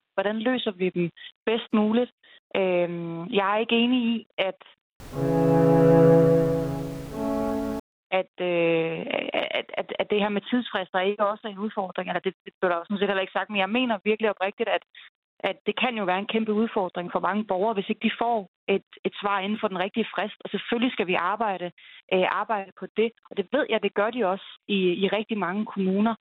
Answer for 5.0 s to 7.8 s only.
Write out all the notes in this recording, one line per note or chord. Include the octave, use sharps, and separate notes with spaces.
C#3 E3
A3 C#4